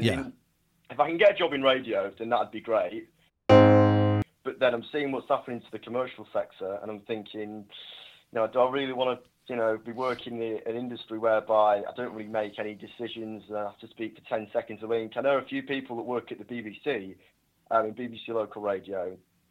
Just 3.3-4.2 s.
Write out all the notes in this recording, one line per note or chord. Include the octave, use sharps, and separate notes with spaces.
G#2 C4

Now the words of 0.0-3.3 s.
And Yeah. then if I can get a job in radio, then that'd be great.